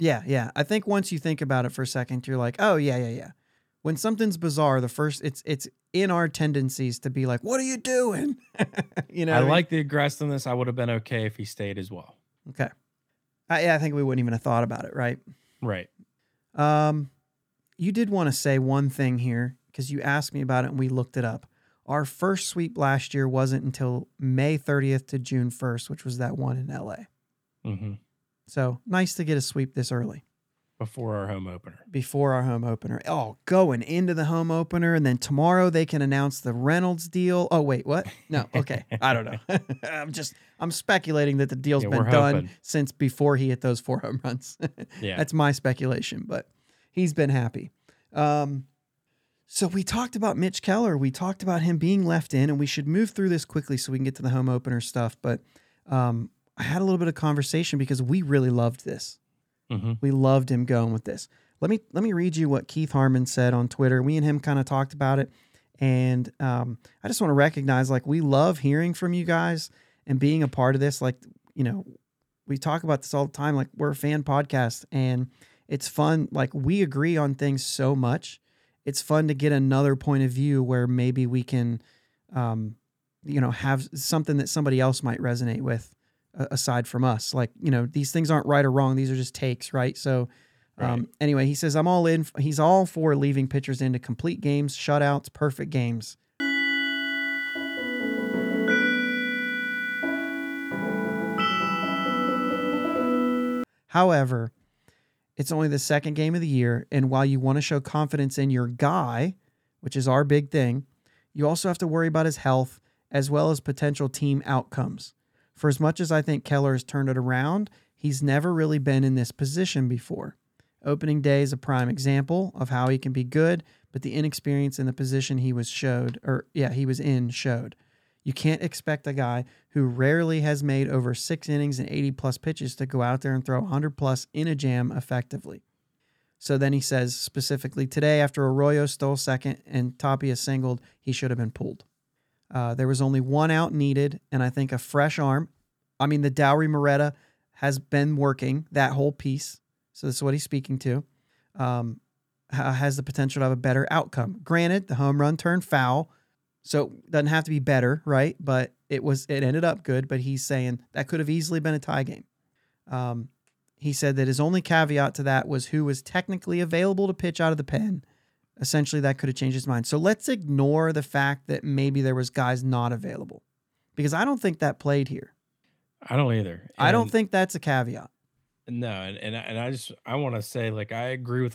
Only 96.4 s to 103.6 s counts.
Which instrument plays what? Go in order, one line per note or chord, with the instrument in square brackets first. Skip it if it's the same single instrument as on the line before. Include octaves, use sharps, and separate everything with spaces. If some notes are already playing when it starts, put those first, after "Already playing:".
Already playing: [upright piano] C#4 E4 [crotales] F#6 B6 F#7
[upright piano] C#4 E4
B3 D4
A3 C#4
G3 B3
F#3 A3
A3 C#4
[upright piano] B3 D4 [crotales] F#6 B6 D7
[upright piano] C#4 E4
E3 G3
A3
E3 G3
E3
E3
[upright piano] F#3 [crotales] E6 B6 E7 G7
[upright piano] F#3
E3 G3
C#4 E4
B3 D4
B3 D4
B3 D4
D4
E4
B3 D4